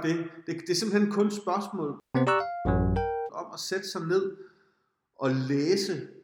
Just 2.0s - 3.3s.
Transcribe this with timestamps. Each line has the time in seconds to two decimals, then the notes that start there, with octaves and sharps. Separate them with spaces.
2.15 C3 B3 C4 C5
2.27 G4 D5 A#5 C#6 E6 F#6
2.40 F5
2.65 A1 F#2 F#3
2.96 A#4 G5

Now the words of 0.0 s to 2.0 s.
det, det, det er simpelthen kun et spørgsmål